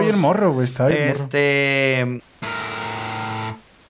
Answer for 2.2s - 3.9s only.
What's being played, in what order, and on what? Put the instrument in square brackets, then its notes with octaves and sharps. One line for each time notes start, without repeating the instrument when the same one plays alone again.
[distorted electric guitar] A2 A#4